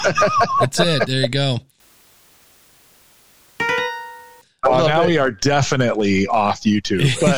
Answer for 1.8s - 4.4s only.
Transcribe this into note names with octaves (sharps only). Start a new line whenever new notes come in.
A#4
B4
A#5